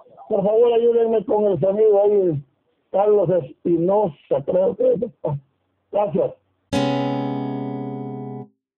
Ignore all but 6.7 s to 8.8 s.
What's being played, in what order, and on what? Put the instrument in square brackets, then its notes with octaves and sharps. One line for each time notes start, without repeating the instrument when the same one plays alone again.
[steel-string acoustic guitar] C3 G#3 B3 C#4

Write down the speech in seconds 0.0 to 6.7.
Por favor, ayúdenme con el sonido ahí, Carlos Espinosa, creo que es. Gracias.